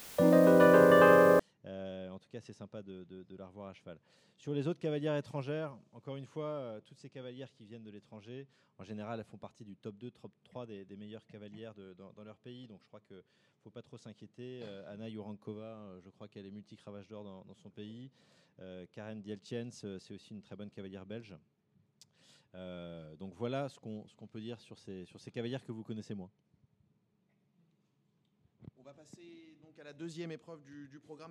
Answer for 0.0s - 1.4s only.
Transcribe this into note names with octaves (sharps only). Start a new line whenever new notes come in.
F3 C4 D#4 B4 D5
C5 D#5
G4 B4
B4 D5
G#4 C5
D5
G#4 C5